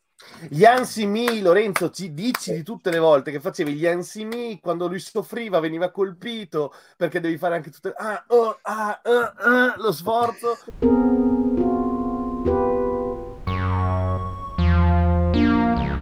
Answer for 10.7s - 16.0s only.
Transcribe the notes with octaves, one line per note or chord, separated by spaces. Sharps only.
B3 C4 G#4 A#4
F4 F#4
F4 G4 B4
F#2 C#6
E2 F3
F3 A#3 D4
C#2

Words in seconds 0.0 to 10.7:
Gli ansimi, Lorenzo, ci dici di tutte le volte che facevi gli ansimi quando lui soffriva, veniva colpito perché devi fare anche tutte ah, oh, ah, uh, uh, lo sforzo,